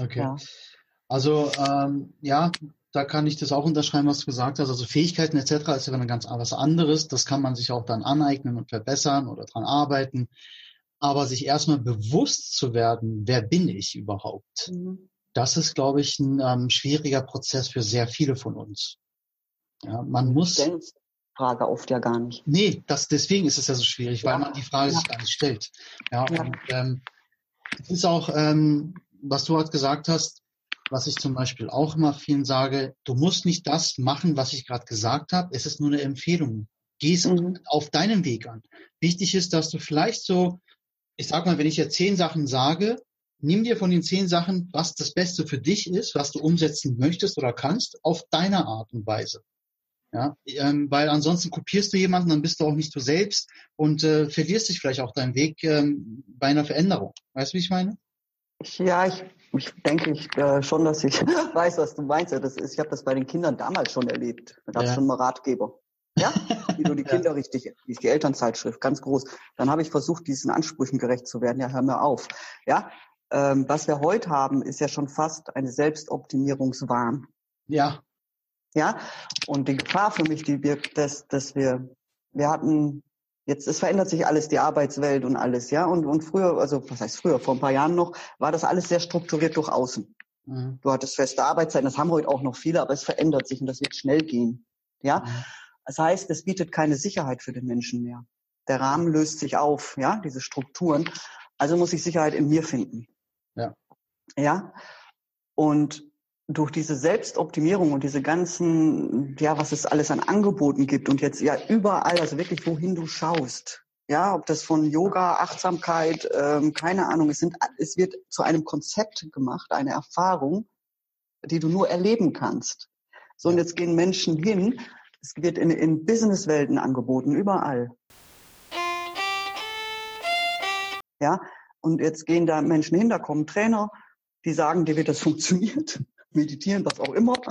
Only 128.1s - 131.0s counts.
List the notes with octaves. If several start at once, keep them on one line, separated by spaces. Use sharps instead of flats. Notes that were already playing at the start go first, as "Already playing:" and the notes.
F4
G4
A4
F5
G4